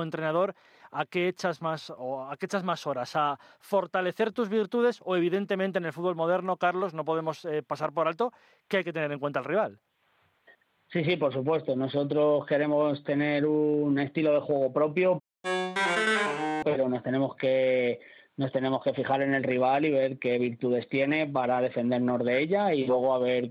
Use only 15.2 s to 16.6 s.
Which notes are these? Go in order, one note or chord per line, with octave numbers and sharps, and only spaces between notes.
F#3
G3
F3
A3
A3
G#3
D3
D#3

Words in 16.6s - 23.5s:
pero nos tenemos que nos tenemos que fijar en el rival y ver qué virtudes tiene para defendernos de ella y luego a ver